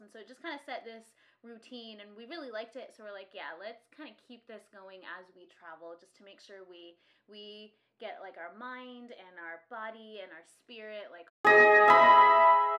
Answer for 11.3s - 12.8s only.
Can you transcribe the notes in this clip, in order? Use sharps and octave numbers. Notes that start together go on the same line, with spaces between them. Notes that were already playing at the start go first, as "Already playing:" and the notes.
G#4 D#5
E5 B5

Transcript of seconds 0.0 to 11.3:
And so it just kind of set this routine and we really liked it. So we're like yeah let's kind of keep this going as we travel just to make sure we we get like our mind and our body and our spirit like